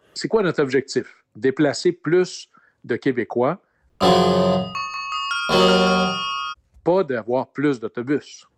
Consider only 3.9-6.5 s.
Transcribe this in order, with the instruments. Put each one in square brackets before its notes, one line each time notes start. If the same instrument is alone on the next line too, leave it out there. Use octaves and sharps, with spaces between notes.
[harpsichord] F#2 C#3 F3 [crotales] D#6
[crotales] C#6
C#6
D#6
F6
[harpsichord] D#2 D#3 F#3 [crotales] C#6
[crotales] D#6
F6
F6